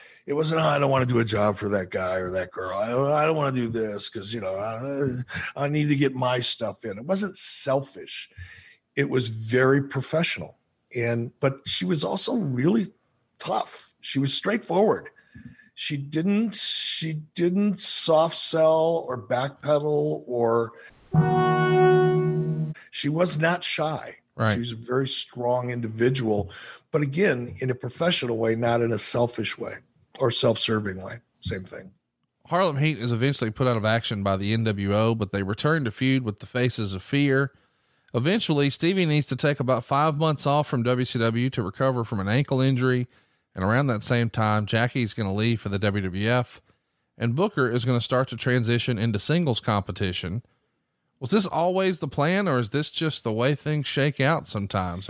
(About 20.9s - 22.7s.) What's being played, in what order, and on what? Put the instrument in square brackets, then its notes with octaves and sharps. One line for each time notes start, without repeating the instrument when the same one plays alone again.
[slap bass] D#3 E3 A#3 [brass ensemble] F#4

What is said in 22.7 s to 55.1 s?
she was not shy. Right. She was a very strong individual but again in a professional way not in a selfish way or self-serving way. Same thing. Harlem heat is eventually put out of action by the nwo but they return to feud with the faces of fear. Eventually stevie needs to take about five months off from wcw to recover from an ankle injury. And around that same time jackie's going to leave for the wwf and Booker is going to start to transition into singles competition. Was this always the plan, or is this just the way things shake out sometimes?